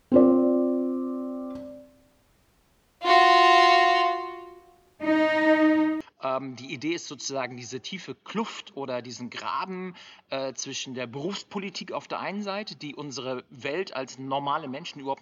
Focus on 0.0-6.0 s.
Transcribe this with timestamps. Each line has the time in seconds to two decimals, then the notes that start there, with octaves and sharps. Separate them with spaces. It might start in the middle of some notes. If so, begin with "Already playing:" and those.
0.12 C4 F4 D5
3.03 F4 F#4
5.02 D#4